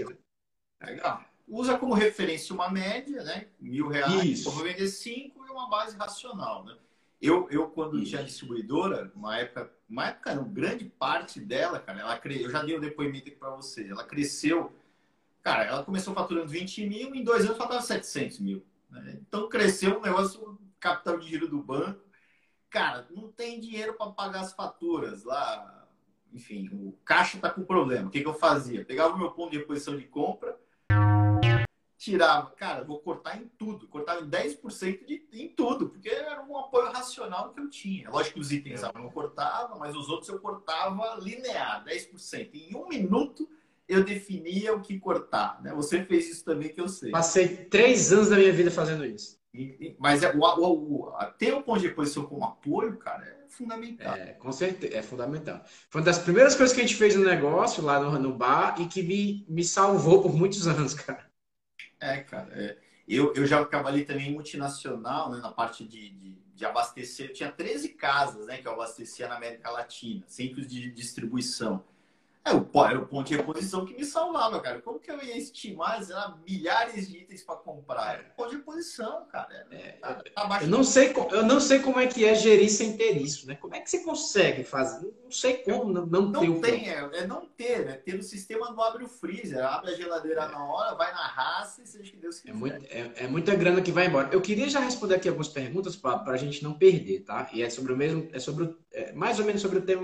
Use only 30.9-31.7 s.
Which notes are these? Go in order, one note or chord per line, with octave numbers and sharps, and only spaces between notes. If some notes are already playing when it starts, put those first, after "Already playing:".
Already playing: G#2
A#2